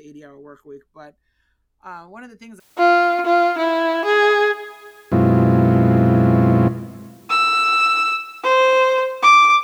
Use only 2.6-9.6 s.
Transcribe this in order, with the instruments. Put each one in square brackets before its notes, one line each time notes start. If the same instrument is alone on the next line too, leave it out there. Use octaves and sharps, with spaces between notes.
[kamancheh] F4
F4
E4
G#4
[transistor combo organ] F#2 B2 G#3 C4 E4 F4
[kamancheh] E6
C5
D6